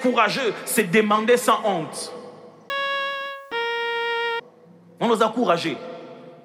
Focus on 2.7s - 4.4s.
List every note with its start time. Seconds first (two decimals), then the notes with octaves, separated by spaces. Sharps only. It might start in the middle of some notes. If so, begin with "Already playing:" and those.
Already playing: C#5
3.52 A#4